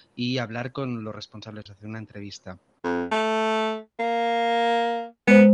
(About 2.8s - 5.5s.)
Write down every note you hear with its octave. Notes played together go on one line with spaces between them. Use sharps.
F2
A3
A#3
G#3 B3 C5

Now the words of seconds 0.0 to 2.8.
y hablar con los responsables, hacer una entrevista.